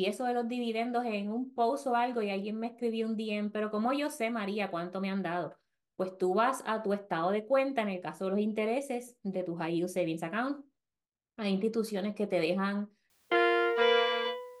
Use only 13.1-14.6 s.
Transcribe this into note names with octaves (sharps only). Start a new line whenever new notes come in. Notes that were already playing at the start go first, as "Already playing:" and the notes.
F4 A#4
A#3 B4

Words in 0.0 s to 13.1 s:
eso de los dividendos en un post o algo y alguien me escribió un DM, pero como yo sé, María, cuánto me han dado? Pues tú vas a tu estado de cuenta, en el caso de los intereses de tu High Savings Account, Hay instituciones que te dejan